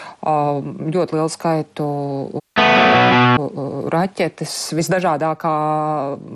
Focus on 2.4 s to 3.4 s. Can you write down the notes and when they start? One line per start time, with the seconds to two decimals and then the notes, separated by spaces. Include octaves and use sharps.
2.58 A3 B3
2.76 F#3
2.94 B2
3.12 B2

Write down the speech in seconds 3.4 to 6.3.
raķetes, visdažādākā